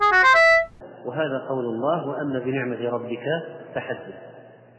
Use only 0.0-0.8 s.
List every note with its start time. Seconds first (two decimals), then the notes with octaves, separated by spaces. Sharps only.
0.01 G#4
0.12 F#4
0.23 C5
0.34 E5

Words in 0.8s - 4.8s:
وهذا قول الله وأما بنعمة ربك فحدث.